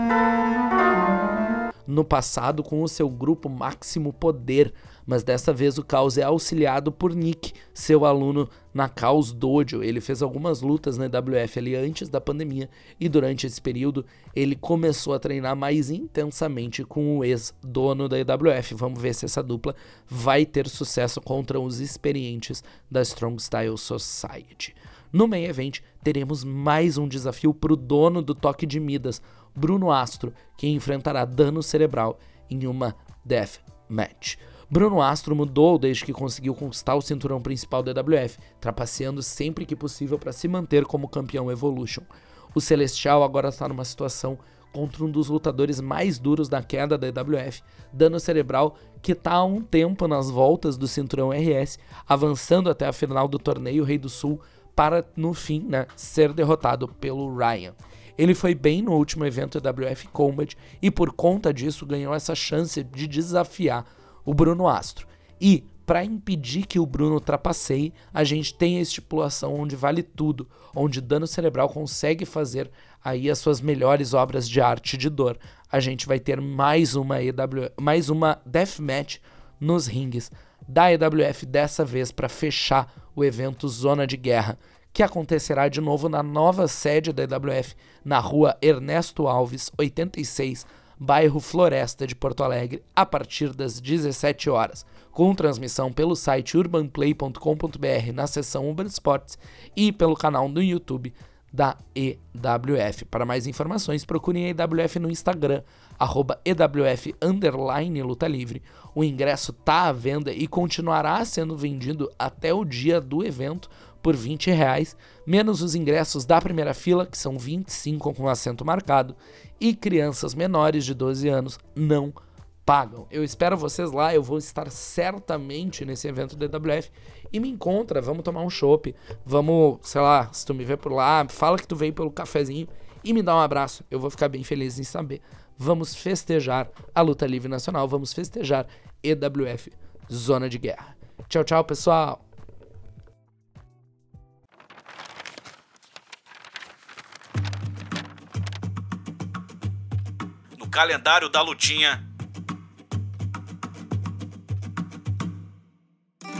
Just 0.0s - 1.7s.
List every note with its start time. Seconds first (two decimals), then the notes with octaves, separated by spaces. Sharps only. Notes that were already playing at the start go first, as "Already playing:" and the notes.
Already playing: A#3
0.09 A4 B4
0.44 A#3
0.56 B3
0.67 A#3 F#4
0.78 D#4 F4
0.94 F#3
1.07 G3
1.20 G#3
1.35 A3
1.48 A#3